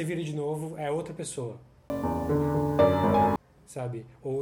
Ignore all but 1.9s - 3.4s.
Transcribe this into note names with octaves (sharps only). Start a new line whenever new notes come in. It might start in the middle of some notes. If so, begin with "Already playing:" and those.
Already playing: F#1 D5
E2
D3
D3
F#2 D5
G#1
G#5